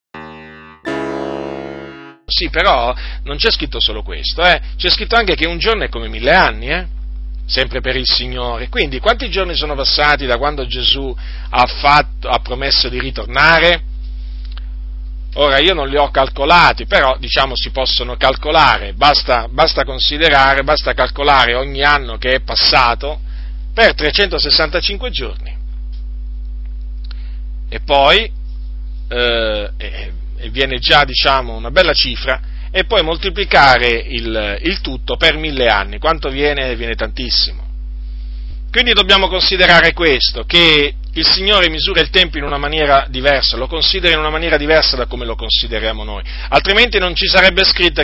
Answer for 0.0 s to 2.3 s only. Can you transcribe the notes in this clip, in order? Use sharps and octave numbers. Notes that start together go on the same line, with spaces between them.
D#2
C#2 C#3 E4 A6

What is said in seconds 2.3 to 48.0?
Sì, però non c'è scritto solo questo, eh? c'è scritto anche che un giorno è come mille anni, eh? sempre per il Signore. Quindi quanti giorni sono passati da quando Gesù ha, fatto, ha promesso di ritornare? Ora io non li ho calcolati, però diciamo si possono calcolare, basta, basta considerare, basta calcolare ogni anno che è passato per 365 giorni. E poi, eh, e viene già diciamo una bella cifra, e poi moltiplicare il, il tutto per mille anni. Quanto viene? Viene tantissimo. Quindi dobbiamo considerare questo, che il Signore misura il tempo in una maniera diversa, lo considera in una maniera diversa da come lo consideriamo noi, altrimenti non ci sarebbe scritto